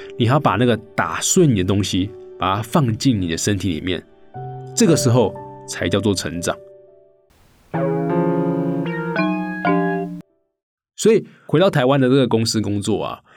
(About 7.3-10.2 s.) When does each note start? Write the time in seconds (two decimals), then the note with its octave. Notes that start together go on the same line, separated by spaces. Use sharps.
7.74 C#3 E3
8.09 F3
8.86 A#4
9.16 F#3 D#4 G#5
9.65 F3 D4 G4 F5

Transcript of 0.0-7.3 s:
你还要把那个打碎你的东西，把它放进你的身体里面，这个时候才叫做成长。